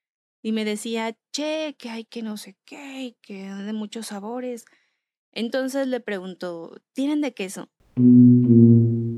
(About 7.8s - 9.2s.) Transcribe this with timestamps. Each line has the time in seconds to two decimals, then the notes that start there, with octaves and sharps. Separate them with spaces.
7.98 B2
8.46 A#2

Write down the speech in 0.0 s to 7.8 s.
Y me decía, che, que hay que no sé qué, que de muchos sabores. Entonces le pregunto, ¿tienen de queso?